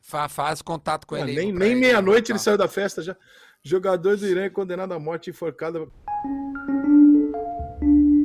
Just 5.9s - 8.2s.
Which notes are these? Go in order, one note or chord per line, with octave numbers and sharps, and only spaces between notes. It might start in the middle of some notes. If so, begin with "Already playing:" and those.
G#5
C#4
F6
C#4
D4
A4
F5
C#2
D4